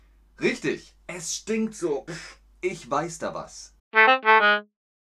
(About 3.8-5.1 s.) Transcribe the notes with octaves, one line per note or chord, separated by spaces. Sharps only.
A3
C4
A3
G#3